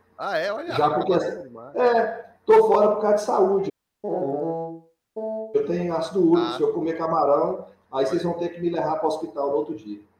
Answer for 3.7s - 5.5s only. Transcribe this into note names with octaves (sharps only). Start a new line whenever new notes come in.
G#3
E3
F#3
C#3
D3
E3
A3